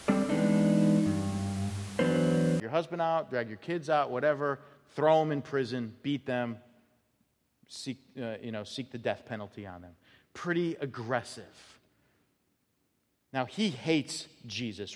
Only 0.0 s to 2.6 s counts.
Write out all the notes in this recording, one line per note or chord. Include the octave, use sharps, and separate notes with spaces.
G3 C4 D4 A4 D5
E3 G#3 B3 D4 D#4
G2
E3 F#3 B3 D4 B4 C5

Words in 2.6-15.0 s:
your husband out, drag your kids out, whatever, throw them in prison, beat them, seek, uh, you know, seek the death penalty on them. Pretty aggressive. Now, he hates Jesus,